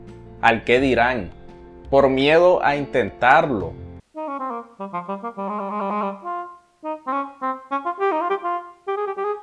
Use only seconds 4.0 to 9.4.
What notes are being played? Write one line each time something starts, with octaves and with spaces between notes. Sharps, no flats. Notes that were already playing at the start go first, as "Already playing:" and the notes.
D#4
C#4
C4
A#3
G3
F3
G3
A#3
G3
G#3
G3
G#3
G3
G#3
G3
F4
D#4
C4
C#4
C4
C#4
F4
G4
D#4
F4
G4
F4
G4
G#4
G4
G4
G#4